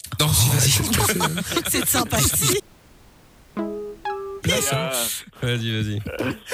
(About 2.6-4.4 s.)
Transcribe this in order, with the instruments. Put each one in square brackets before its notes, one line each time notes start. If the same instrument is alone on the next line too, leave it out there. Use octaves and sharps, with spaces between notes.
[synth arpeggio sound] G#3 E4 [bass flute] G#4
[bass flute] G4 [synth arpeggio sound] G#5 E6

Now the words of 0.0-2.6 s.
Non, si, vas-y. C'est de sympathie.